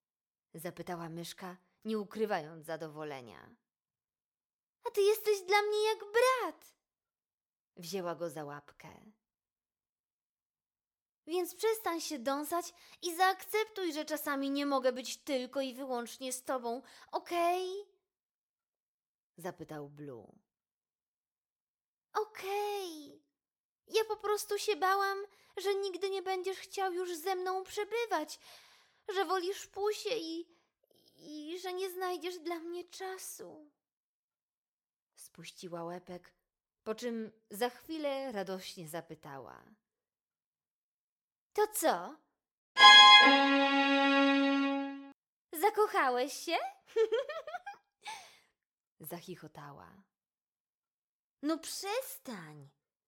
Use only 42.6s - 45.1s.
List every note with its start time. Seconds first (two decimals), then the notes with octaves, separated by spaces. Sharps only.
42.79 G#5 C6 G#6
43.22 C#4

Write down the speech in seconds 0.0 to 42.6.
Zapytała myszka, nie ukrywając zadowolenia. A ty jesteś dla mnie jak brat. Wzięła go za łapkę. Więc przestań się dąsać i zaakceptuj, że czasami nie mogę być tylko i wyłącznie z tobą, okej? Zapytał Blue. Okej. Ja po prostu się bałam, że nigdy nie będziesz chciał już ze mną przebywać, że wolisz pusie i, i że nie znajdziesz dla mnie czasu. Spuściła łepek, po czym za chwilę radośnie zapytała. To co?